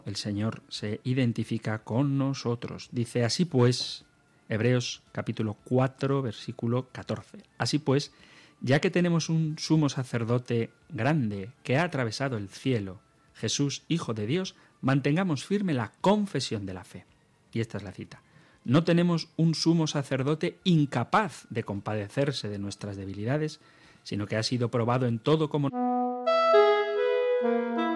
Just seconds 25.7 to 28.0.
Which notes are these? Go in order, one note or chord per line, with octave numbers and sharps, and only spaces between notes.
B3
E5
G#4
B4
A#3
E4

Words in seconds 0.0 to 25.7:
el Señor se identifica con nosotros. Dice así pues, Hebreos capítulo 4, versículo 14. Así pues, ya que tenemos un sumo sacerdote grande que ha atravesado el cielo, Jesús, Hijo de Dios, mantengamos firme la confesión de la fe. Y esta es la cita. No tenemos un sumo sacerdote incapaz de compadecerse de nuestras debilidades, sino que ha sido probado en todo como